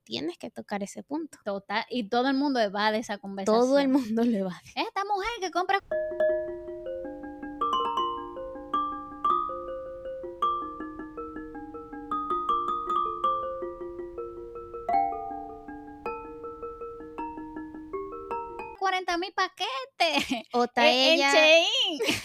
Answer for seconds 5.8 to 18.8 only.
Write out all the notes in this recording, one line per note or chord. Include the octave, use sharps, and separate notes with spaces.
F4 D#5
F4
D#5
F4
F4
F4
C5
D4
D4
D4
A#4 D6
C6
A#4
A#5
F4 C6
D4
C5
D4
D4 D6
D4
D4
D6
F4 D#6
C5
C5
C5
C5
F4
A#4 D6
D#4
D#4
D#4
A#4
D#4
D4
A#4
D4
D4 D#6
F4 D#6
A#4 D6
F4 D#6
F4 D#6
D6
A4
C5 D6
C5
F4
F4
F4
A#4
F4
A#4
A#4
F5
D4 G5
A4
D4
A4
D4
D4
A#4 A5
D#4
A#4
A#4
A#4
D#4
D#4 A#5
D#4
D#4
D#4
G4
A#4
A#4 A#5
F4
A5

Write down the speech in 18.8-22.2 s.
40 mil paquetes. O está en- en ella,